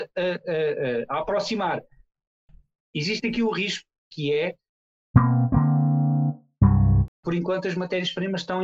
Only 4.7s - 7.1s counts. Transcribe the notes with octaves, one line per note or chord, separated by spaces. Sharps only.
B2 A#3 C4
D3 A#3 C4
C2 G2 F#3